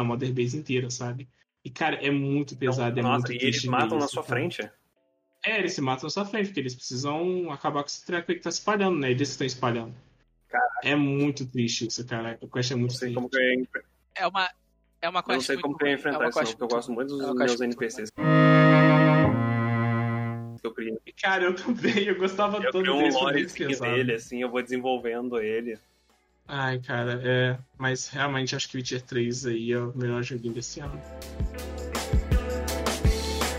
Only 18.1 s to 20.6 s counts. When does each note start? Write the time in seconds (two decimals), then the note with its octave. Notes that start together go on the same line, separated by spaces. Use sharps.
18.21 D#3 C4
19.29 A#2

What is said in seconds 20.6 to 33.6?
que eu criei. Cara, eu também, eu gostava Eu todos crio um lorezinho dele, assim, eu vou desenvolvendo ele. Ai, cara, é. Mas realmente acho que Witcher 3 aí é o melhor joguinho desse ano.